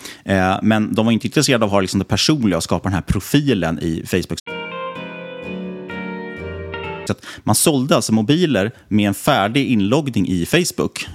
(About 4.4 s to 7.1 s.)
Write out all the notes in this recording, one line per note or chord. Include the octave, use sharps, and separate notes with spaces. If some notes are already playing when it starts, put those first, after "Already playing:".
C3 F3 G#3 C4 D#4 A#4
C5
C3 F3 G#3 C4 D#4 B4
D3 F#3 A3 C#4
D3 F#3 A3 C#4 A#4
F2 C3 E3 G3
A#4
C3 E3 G3 A4